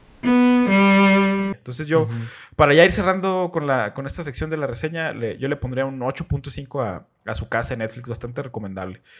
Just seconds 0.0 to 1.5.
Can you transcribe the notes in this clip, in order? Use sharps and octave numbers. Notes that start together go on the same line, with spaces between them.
B3
G3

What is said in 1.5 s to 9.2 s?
Entonces, yo, para ya ir cerrando con, la, con esta sección de la reseña, yo le pondría un 8.5 a, a, su casa en Netflix, bastante recomendable.